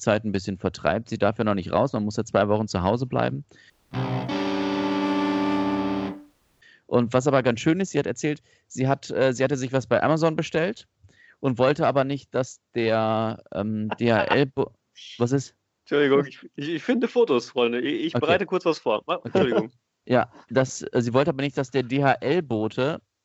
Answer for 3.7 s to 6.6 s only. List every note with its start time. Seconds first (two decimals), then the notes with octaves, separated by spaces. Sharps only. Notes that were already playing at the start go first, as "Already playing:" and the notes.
3.94 B1 C3
4.29 G3 C#4 D4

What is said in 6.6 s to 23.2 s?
Und was aber ganz schön ist, sie hat erzählt, sie, hat, äh, sie hatte sich was bei Amazon bestellt und wollte aber nicht, dass der ähm, DHL. Was ist? Entschuldigung, ich, ich, finde Fotos, Freunde. Ich, ich Okay. bereite kurz was vor. Entschuldigung. Ja, das, äh, sie wollte aber nicht, dass der DHL-Bote